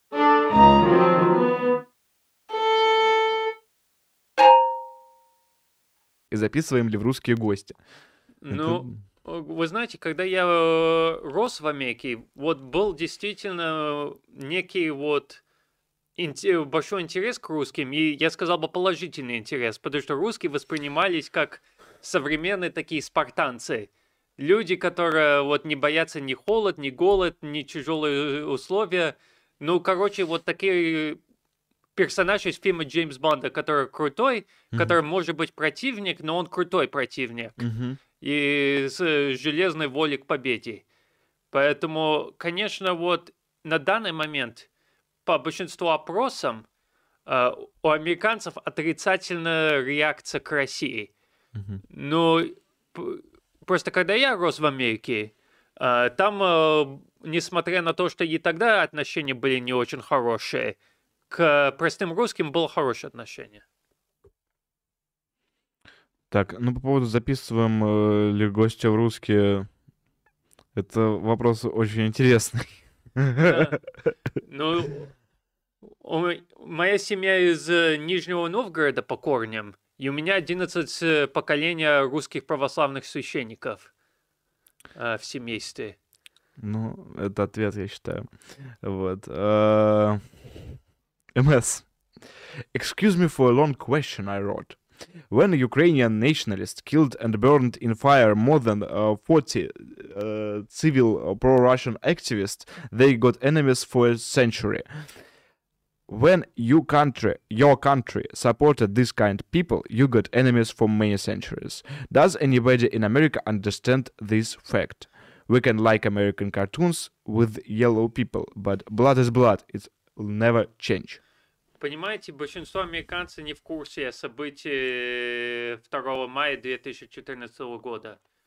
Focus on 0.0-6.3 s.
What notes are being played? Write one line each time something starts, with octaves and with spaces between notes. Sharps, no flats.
D4 A4
C#2 D#4 A#5
D#3 F3 F#3 C4
B3
A4
C5 G#5 A#5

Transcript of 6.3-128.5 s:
И записываем ли в русские гости? Ну, э, вы знаете, когда я э, рос в Америке, вот был действительно некий вот большой интерес к русским, и я сказал бы положительный интерес, потому что русские воспринимались как современные такие спартанцы. Люди, которые вот не боятся ни холод, ни голод, ни тяжелые условия. Ну, короче, вот такие персонаж из фильма Джеймс Бонда, который крутой, Мгм. который может быть противник, но он крутой противник. Мгм. И с э, железной волей к победе. Поэтому, конечно, вот на данный момент по большинству опросам э, у американцев отрицательная реакция к России. Мгм. Ну, п- просто когда я рос в Америке, э, там, э, несмотря на то, что и тогда отношения были не очень хорошие, к простым русским было хорошее отношение. Так, ну по поводу записываем ли гостя в русские, это вопрос очень интересный. Ну, моя семья из э, Нижнего Новгорода по корням, и у меня 11 э, поколения русских православных священников э, в семействе. Ну, это ответ, я считаю. Вот. э, МС. Excuse me for a long question I wrote. When Ukrainian nationalist killed and burned in fire more than uh, 40 uh, civil uh, pro-Russian activists, they got enemies for a century. When you country, your country supported this kind of people, you got enemies for many centuries. Does anybody in America understand this fact? We can like American cartoons with yellow people, but blood is blood. It will never change. Понимаете, большинство американцев не в курсе событий 2 мая 2014 года.